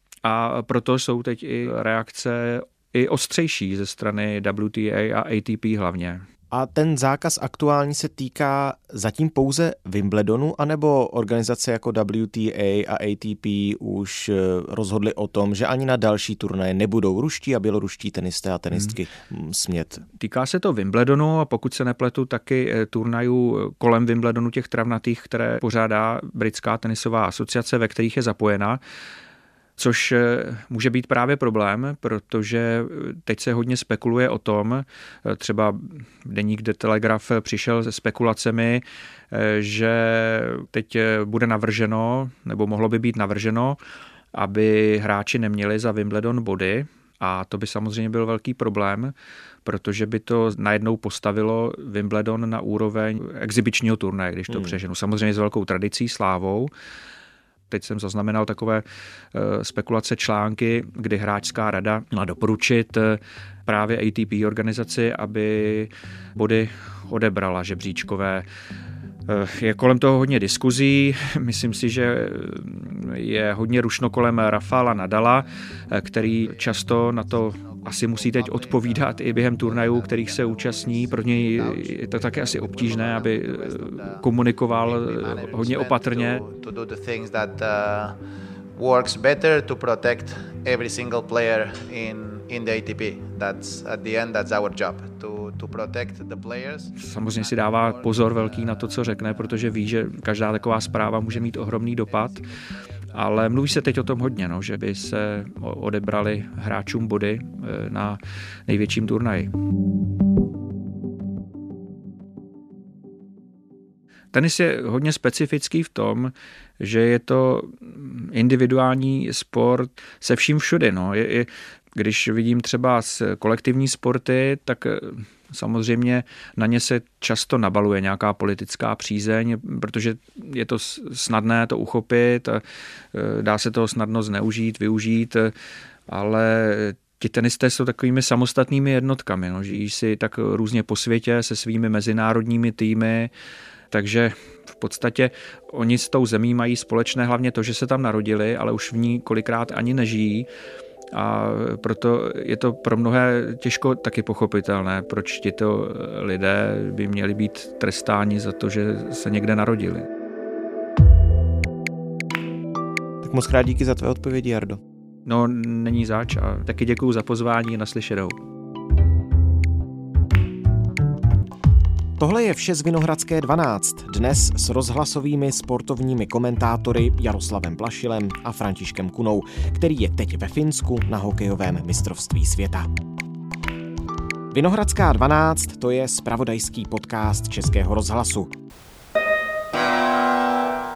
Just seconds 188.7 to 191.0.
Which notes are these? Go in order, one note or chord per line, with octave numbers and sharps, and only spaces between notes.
D#5
A#2 B3 E5 G5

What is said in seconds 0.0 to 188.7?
a proto jsou teď i reakce i ostřejší ze strany WTA a ATP hlavně. A ten zákaz aktuální se týká zatím pouze Wimbledonu, anebo organizace jako WTA a ATP už eh, rozhodly o tom, že ani na další turnaje nebudou ruští a běloruští tenisté a tenistky hmm. smět? Týká se to Wimbledonu a pokud se nepletu, taky eh, turnajů eh, kolem Wimbledonu těch travnatých, které pořádá britská tenisová asociace, ve kterých je zapojena což eh, může být právě problém, protože teď se hodně spekuluje o tom, eh, třeba deník The Telegraph přišel se spekulacemi, eh, že teď bude navrženo, nebo mohlo by být navrženo, aby hráči neměli za Wimbledon body, a to by samozřejmě byl velký problém, protože by to najednou postavilo Wimbledon na úroveň exibičního turnaje, když to hmm. přeženu. Samozřejmě s velkou tradicí, slávou, teď jsem zaznamenal takové eh, spekulace články, kdy hráčská rada měla doporučit eh, právě ATP organizaci, aby body odebrala žebříčkové eh, je kolem toho hodně diskuzí. Myslím si, že je hodně rušno kolem Rafala Nadala, který často na to asi musí teď odpovídat i během turnajů, kterých se účastní. Pro něj je to také asi obtížné, aby eh, komunikoval eh, hodně opatrně. works better to protect every single player in in the ATP. That's at the end that's our job to. Samozřejmě si dává pozor velký na to, co řekne, protože ví, že každá taková zpráva může mít ohromný dopad ale mluví se teď o tom hodně, no, že by se odebrali hráčům body eh, na největším turnaji. Tenis je hodně specifický v tom, že je to individuální sport se vším všude. No. Je, je, když vidím třeba kolektivní sporty, tak eh, Samozřejmě na ně se často nabaluje nějaká politická přízeň, protože je to snadné to uchopit, e, dá se to snadno zneužít, využít, ale ti tenisté jsou takovými samostatnými jednotkami, no, žijí si tak různě po světě se svými mezinárodními týmy, takže v podstatě oni s tou zemí mají společné hlavně to, že se tam narodili, ale už v ní kolikrát ani nežijí a proto je to pro mnohé těžko taky pochopitelné, proč tito lidé by měli být trestáni za to, že se někde narodili. Tak moc krát díky za tvé odpovědi, Jardo. No, není zač a taky děkuji za pozvání naslyšenou. Tohle je vše z Vinohradské 12. Dnes s rozhlasovými sportovními komentátory Jaroslavem Plašilem a Františkem Kunou, který je teď ve Finsku na hokejovém mistrovství světa. Vinohradská 12 to je spravodajský podcast Českého rozhlasu.